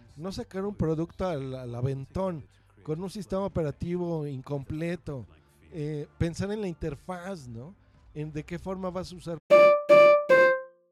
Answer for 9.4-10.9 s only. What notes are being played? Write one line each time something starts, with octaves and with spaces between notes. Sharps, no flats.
D5
D5
C5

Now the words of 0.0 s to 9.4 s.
No sacar un producto al, aventón con un sistema operativo incompleto. Eh, pensar en la interfaz, ¿no? En de qué forma vas a usar,